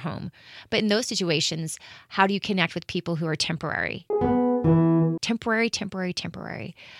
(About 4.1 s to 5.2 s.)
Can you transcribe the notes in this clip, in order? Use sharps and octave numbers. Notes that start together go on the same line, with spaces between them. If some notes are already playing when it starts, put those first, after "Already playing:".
Already playing: G#4
B3
E3